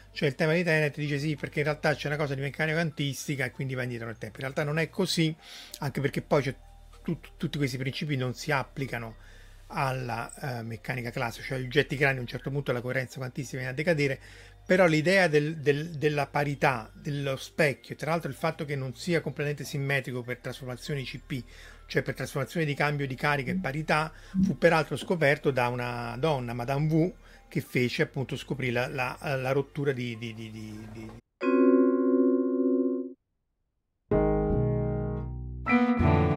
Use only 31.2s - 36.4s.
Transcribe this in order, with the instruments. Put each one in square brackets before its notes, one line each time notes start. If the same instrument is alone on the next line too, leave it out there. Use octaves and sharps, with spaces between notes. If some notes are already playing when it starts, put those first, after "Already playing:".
[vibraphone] C4 C#4 F4 F#4 B4 C#5
[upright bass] G#1 [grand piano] D#3 G#3
[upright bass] B1 B3
[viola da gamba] A#3 B3 [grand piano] E6 B6 D7
[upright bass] F2 F3 [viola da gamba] A2 D3 E3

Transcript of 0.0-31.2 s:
cioè il tema di Tenet dice sì perché in realtà c'è una cosa di meccanica quantistica e quindi va indietro nel tempo. In realtà non è così, anche perché poi tut, tutti questi principi non si applicano alla uh, meccanica classica, cioè gli oggetti grandi a un certo punto la coerenza quantistica viene a decadere, però l'idea del, del, della parità dello specchio, tra l'altro il fatto che non sia completamente simmetrico per trasformazioni CP, cioè per trasformazioni di cambio di carica e parità, fu peraltro scoperto da una donna, Madame Wu, che fece appunto scoprire la, la, la rottura di, di, di,